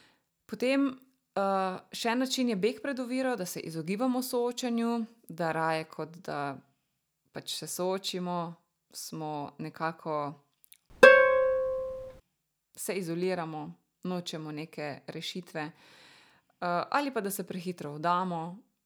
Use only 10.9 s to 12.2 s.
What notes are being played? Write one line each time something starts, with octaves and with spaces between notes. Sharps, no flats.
C5 C#5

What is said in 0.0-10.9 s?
Potem uh, še en način je beg pred oviro, da se izogibamo soočanju, da raje kot da pač se soočimo, smo nekako